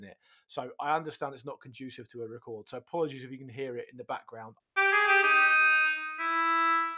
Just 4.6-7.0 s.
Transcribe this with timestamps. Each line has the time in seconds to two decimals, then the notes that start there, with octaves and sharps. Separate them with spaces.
4.77 G4
4.92 G#4
5.08 G4
5.23 D#4
6.19 E4